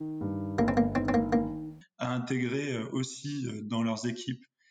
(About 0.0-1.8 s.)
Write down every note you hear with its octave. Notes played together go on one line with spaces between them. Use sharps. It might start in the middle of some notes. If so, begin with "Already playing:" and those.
Already playing: D#3
G2
G1 A#3
C4
A#3
D#3 C4
C4
A#3
D#3 A#3